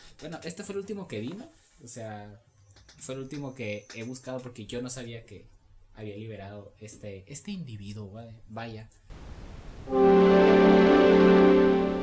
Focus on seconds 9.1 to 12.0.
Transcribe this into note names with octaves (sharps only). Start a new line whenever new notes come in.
F#3 A3 C4 D4 G4